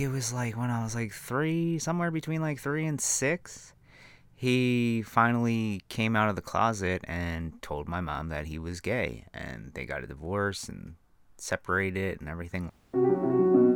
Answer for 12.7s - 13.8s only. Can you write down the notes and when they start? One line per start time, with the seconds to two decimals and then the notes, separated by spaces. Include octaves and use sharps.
12.93 C3 F#4
13.04 G4
13.09 F#3
13.14 F#4
13.22 C3 E4
13.30 F#4
13.39 F#3
13.54 B2